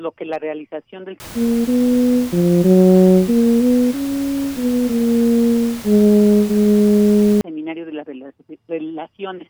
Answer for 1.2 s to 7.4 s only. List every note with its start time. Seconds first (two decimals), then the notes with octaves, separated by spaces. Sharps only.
1.36 A#3
1.68 B3
2.32 F3
2.64 F#3
3.29 A#3
3.61 B3
3.94 C#4
4.57 B3
4.89 A#3
5.86 G#3
6.50 G#3